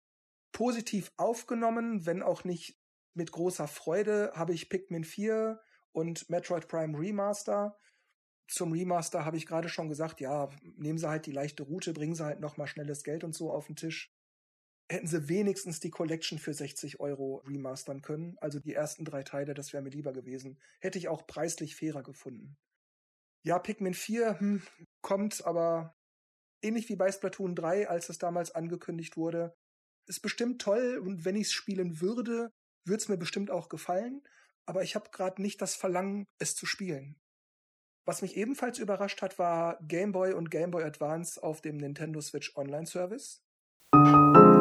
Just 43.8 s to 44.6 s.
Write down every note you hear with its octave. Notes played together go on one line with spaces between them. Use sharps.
D3 D#6
D#6
F3 G#3 C4 E6